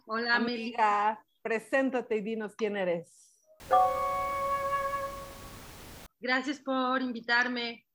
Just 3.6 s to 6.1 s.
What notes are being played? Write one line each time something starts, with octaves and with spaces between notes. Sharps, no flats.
C5 C#5 F#5 D6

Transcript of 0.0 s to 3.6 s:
Hola, Amiga, preséntate y dinos quién eres.